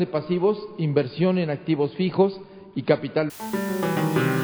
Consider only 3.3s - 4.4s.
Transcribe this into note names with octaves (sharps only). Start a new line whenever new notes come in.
A3
G3
F#3
E3
D#3
C3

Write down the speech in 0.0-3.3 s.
de pasivos, inversión en activos fijos y capital